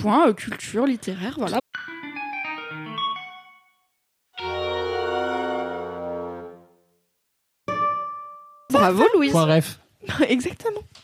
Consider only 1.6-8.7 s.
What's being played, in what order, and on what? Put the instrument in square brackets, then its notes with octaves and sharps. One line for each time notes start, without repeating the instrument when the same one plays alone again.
[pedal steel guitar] F#6
E4
D4
G#5
G5
D#4
A#4
D#3
A3
C#6
F#5
[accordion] F2 [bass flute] F#4 [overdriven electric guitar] A#4 [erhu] F#5
[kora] D5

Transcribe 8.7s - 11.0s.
Bravo Louise. Point ref. Exactement.